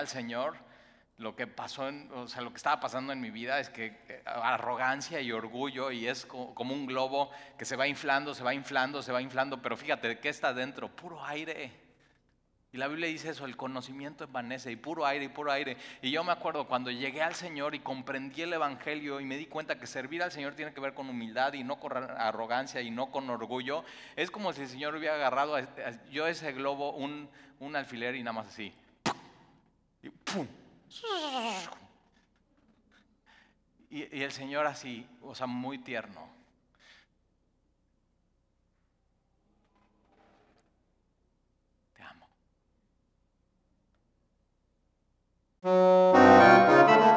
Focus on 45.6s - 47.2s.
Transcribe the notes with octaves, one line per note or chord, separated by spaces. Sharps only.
F#3
G2 C4 D#4 F#4
B2 G3 F4 G5 C#6
C#3 D#4 F4
D3 A3 B5 E6
A3 A#3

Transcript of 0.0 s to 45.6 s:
al Señor, lo que pasó, o sea, lo que estaba pasando en mi vida es que eh, arrogancia y orgullo y es como un globo que se va inflando, se va inflando, se va inflando, pero fíjate, ¿qué está dentro? Puro aire. Y la Biblia dice eso, el conocimiento envanece y puro aire y puro aire. Y yo me acuerdo cuando llegué al Señor y comprendí el Evangelio y me di cuenta que servir al Señor tiene que ver con humildad y no con arrogancia y no con orgullo. Es como si el Señor hubiera agarrado yo ese globo, un, un alfiler y nada más así. Y ¡pum! Y, el Señor así, o sea, muy tierno. Te amo.